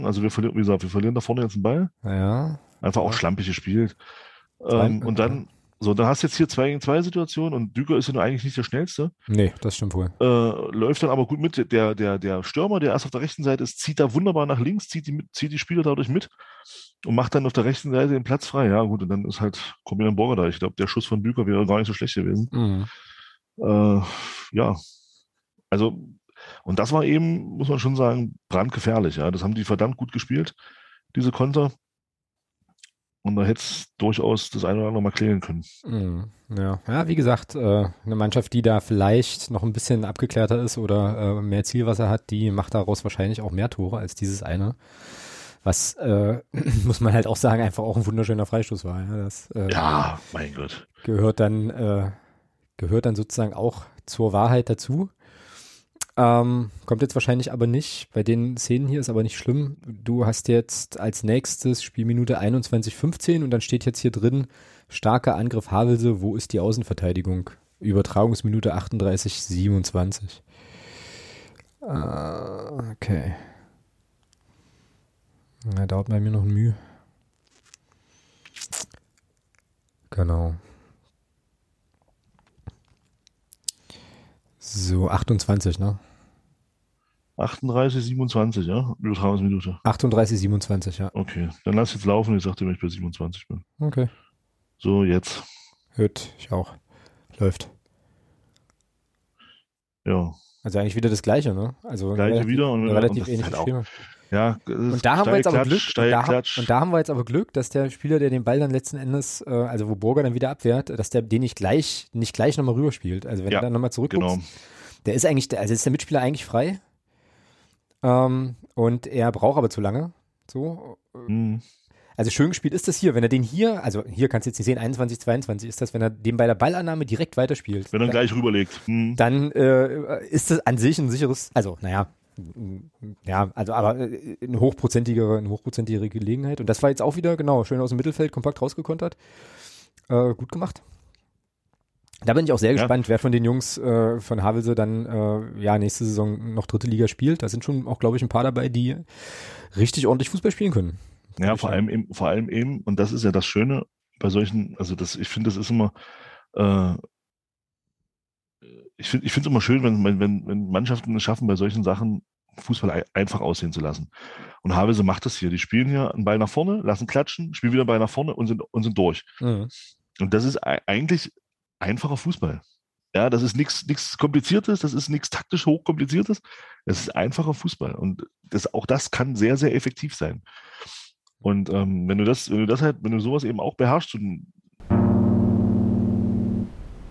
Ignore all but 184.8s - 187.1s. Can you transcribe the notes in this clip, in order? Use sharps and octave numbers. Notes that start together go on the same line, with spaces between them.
G2 A#2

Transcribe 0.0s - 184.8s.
Also wir verlieren, wie gesagt, wir verlieren da vorne jetzt einen Ball. Ja. Einfach auch schlampig gespielt. Ähm, und dann, so, dann hast du jetzt hier zwei gegen zwei Situationen und Düger ist ja nur eigentlich nicht der schnellste. Nee, das stimmt wohl. Äh, läuft dann aber gut mit. Der, der, der Stürmer, der erst auf der rechten Seite ist, zieht da wunderbar nach links, zieht die, zieht die Spieler dadurch mit und macht dann auf der rechten Seite den Platz frei. Ja, gut, und dann ist halt Corbinian Borger da. Ich glaube, der Schuss von Büker wäre gar nicht so schlecht gewesen. Mhm. Äh, ja, also, und das war eben, muss man schon sagen, brandgefährlich. Ja, das haben die verdammt gut gespielt, diese Konter. Und da hätte es durchaus das eine oder andere mal klären können. Mhm. Ja. ja, wie gesagt, äh, eine Mannschaft, die da vielleicht noch ein bisschen abgeklärter ist oder äh, mehr Zielwasser hat, die macht daraus wahrscheinlich auch mehr Tore als dieses eine. Was, äh, muss man halt auch sagen, einfach auch ein wunderschöner Freistoß war. Ja, das, äh, ja mein Gott. Gehört dann, äh, gehört dann sozusagen auch zur Wahrheit dazu. Ähm, kommt jetzt wahrscheinlich aber nicht. Bei den Szenen hier ist aber nicht schlimm. Du hast jetzt als nächstes Spielminute 21,15 und dann steht jetzt hier drin, starker Angriff Havelse, wo ist die Außenverteidigung? Übertragungsminute 38,27. Äh, okay. Ja, dauert bei mir noch ein Mühe. Genau. So, 28, ne? 38, 27, ja? Übertragungsminute. 38, 27, ja. Okay, dann lass jetzt laufen. Ich sagte, wenn ich bei 27 bin. Okay. So, jetzt. Hört, ich auch. Läuft. Ja. Also eigentlich wieder das Gleiche, ne? Also Gleiche relativ, wieder und relativ ähnlich halt auch, ja, und da haben wir jetzt aber Glück. Und da, und da, haben wir jetzt aber Glück, dass der Spieler, der den Ball dann letzten Endes, äh, also wo Burger dann wieder abwehrt, dass der den nicht gleich, nicht gleich nochmal rüberspielt. Also wenn ja, er dann nochmal zurückguckt, genau. der ist eigentlich, also ist der Mitspieler eigentlich frei. Ähm, und er braucht aber zu lange. So. Mhm. Also schön gespielt ist das hier, wenn er den hier, also hier kannst du jetzt nicht sehen, 21, 22 ist das, wenn er den bei der Ballannahme direkt weiterspielt. Wenn er dann, gleich rüberlegt. Mhm. Dann äh, ist das an sich ein sicheres, also naja, ja, also aber äh, eine hochprozentigere, eine hochprozentigere Gelegenheit. Und das war jetzt auch wieder, genau, schön aus dem Mittelfeld, kompakt rausgekontert. Äh, gut gemacht. Da bin ich auch sehr ja. gespannt, wer von den Jungs äh, von Havelse dann äh, ja nächste Saison noch dritte Liga spielt. Da sind schon auch, glaube ich, ein paar dabei, die richtig ordentlich Fußball spielen können. Ja, vor allem eben, vor allem eben, und das ist ja das Schöne bei solchen, also das, ich finde, das ist immer, äh, ich finde ich finde es immer schön, wenn, wenn, wenn Mannschaften es schaffen, bei solchen Sachen Fußball einfach aussehen zu lassen. Und Havelse macht das hier. Die spielen hier einen Ball nach vorne, lassen klatschen, spielen wieder einen Ball nach vorne und sind, und sind durch. Mhm. Und das ist eigentlich einfacher Fußball. Ja, das ist nichts nichts Kompliziertes, das ist nichts taktisch hochkompliziertes. Es ist einfacher Fußball. Und das, auch das kann sehr, sehr effektiv sein. Und ähm, wenn du das, wenn du das halt, wenn du sowas eben auch beherrschst und